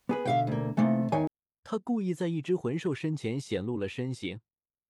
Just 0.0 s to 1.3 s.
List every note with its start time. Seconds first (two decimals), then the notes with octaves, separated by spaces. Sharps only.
0.09 B3 G#4 B4
0.25 B2 D3 E5 F5 G5
0.47 D2 A#3
0.77 C3 E3 A3 A#3 D#4
1.12 E2 D#3 C#5 G#5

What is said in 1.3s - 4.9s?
他故意在一只魂兽身前显露了身形，